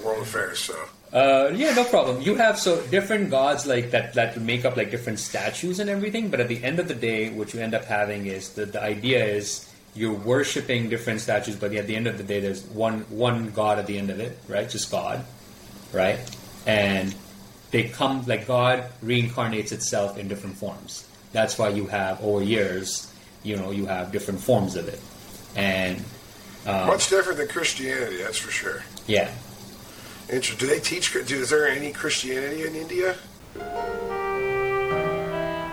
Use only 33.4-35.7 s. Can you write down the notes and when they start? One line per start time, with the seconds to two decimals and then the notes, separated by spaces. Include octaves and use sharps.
33.55 G#3 F5
33.76 G3 A4 A#4
34.11 G4
34.35 C3
34.91 E2 D#5
35.31 E4